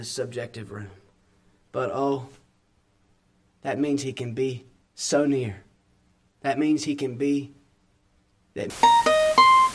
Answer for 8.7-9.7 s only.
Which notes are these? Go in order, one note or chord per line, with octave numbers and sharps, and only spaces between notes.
A#5
D#5
C6